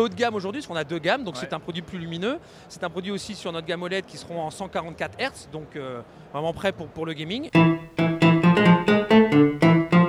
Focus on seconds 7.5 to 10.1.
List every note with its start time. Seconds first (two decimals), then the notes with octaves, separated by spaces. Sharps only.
7.55 E3
7.99 E3
8.22 E3
8.43 F3
8.57 G#3
8.65 F3
8.88 G#3
9.11 A3
9.32 D3
9.62 E3
9.92 F3